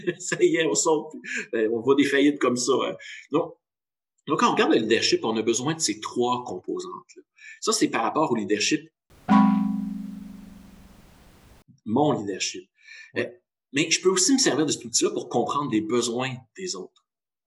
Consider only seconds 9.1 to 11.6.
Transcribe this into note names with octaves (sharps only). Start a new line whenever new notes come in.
F#3 G#3 C4 G5 B5 C#6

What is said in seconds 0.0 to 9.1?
ça y est, on saute. Euh, on voit des faillites comme ça. Hein. Donc, donc, quand on regarde le leadership, on a besoin de ces trois composantes. -là. Ça, c'est par rapport au leadership,